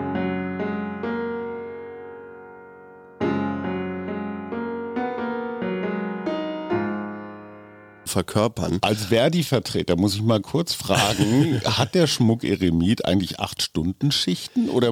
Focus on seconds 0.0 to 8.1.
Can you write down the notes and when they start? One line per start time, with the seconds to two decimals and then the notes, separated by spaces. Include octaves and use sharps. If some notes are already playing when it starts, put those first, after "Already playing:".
Already playing: F#2 C#3 F#3 G#3
0.15 F#3
0.59 G#3
1.03 A#3
3.20 F#2 C#3 F3 G#3
3.64 F#3
4.08 G#3
4.52 A#3
4.96 B3
5.18 A#3
5.62 F#3
5.83 G#3
6.26 D#4
6.70 G#2 F3 F4